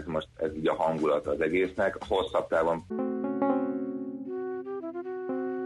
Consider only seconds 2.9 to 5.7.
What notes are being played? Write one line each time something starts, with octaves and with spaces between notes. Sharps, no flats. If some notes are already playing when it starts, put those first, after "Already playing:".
Already playing: A3 F#4
C4
C#4
C#4
C4
F#4
G4
E4
F4
F#4
C4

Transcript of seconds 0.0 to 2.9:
most ez így a hangulat az egésznek. Hosszabb távon